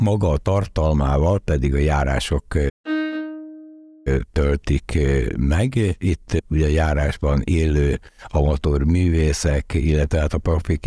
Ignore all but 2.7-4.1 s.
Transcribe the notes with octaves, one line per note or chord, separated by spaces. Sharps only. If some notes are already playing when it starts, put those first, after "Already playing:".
D#4